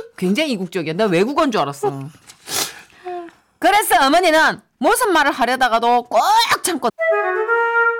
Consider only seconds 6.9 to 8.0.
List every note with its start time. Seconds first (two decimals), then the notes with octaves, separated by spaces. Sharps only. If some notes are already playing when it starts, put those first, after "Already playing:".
6.99 E5
7.11 G#4
7.23 F#4
7.35 A4
7.47 A#4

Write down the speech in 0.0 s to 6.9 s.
굉장히 이국적이야. 나 외국어인 줄 알았어. 그래서 어머니는 무슨 말을 하려다가도 꼭 참고